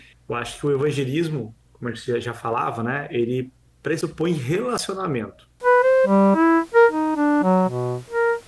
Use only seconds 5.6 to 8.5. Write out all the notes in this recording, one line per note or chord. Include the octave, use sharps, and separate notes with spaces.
B4
C5
G3
E4
A#4
D#4
D4
F#3
B2
A#4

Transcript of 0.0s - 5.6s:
Eu acho que o evangelismo, como a gente já falava, né? Ele pressupõe relacionamento.